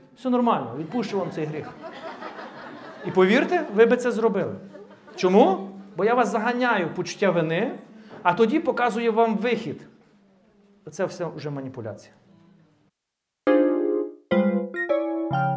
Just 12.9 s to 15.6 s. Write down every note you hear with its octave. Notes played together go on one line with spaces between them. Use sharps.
D4 D#4 F4 G4 G#4 C5
G3 G#3 F4 B4 C5
F4 A#6
E4 C#5 D5 G#5
C#3 F3 G5 F6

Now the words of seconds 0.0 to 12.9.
все нормально, відпущу вам цей гріх. І повірте, ви би це зробили. Чому? Бо я вас заганяю почуття вини, а тоді показую вам вихід. Це все вже маніпуляція.